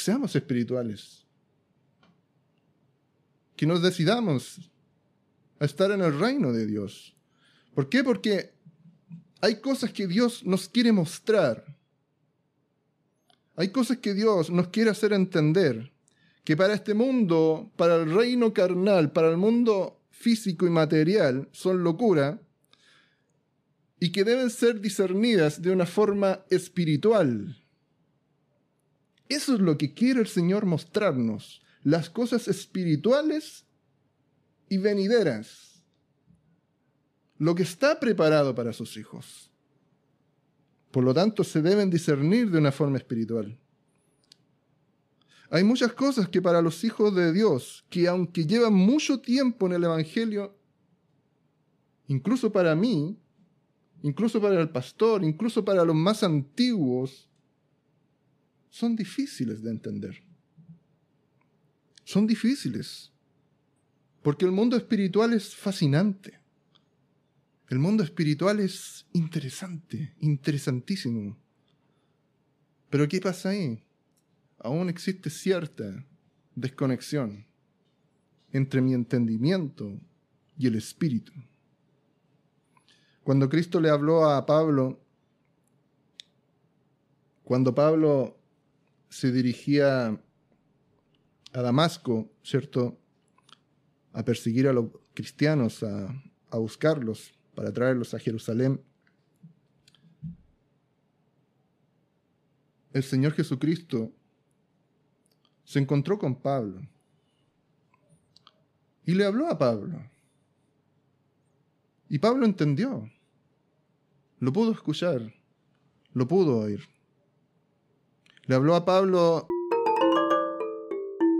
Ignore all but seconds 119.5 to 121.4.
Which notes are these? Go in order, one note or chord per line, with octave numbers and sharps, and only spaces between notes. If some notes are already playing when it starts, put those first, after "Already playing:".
Already playing: F4
G4 A#4 A#5
A4 A5
A#5
E4 C5 C6
C6
D5 D6
C5 D5 D6
A4
G4
E4